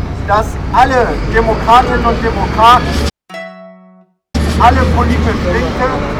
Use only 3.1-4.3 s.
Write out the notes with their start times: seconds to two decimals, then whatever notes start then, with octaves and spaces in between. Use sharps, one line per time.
3.29 F#3 E5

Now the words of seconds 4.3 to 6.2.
alle politisch Linke